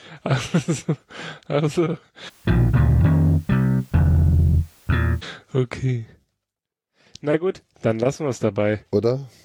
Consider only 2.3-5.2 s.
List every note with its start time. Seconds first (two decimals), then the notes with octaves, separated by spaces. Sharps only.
2.47 A#1 B2 D#3 F3
2.73 D2 G2 A#2 C#3
3.04 F2 D#3 A#3 C#4
3.49 C3 G3
3.94 F1 E2 D3
4.89 E2 A#2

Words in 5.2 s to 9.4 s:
okay. Na gut, dann lassen wir es dabei. Oder?